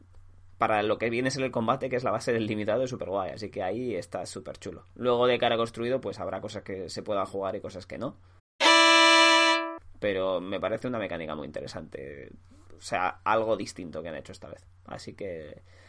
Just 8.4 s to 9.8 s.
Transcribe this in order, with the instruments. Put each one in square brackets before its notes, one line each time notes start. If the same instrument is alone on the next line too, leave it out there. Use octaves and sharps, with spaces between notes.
[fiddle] E4 D5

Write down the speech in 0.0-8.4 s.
Para lo que viene a ser el combate, que es la base del limitado, es súper guay, así que ahí está súper chulo. Luego de cara construido, pues habrá cosas que se puedan jugar y cosas que no.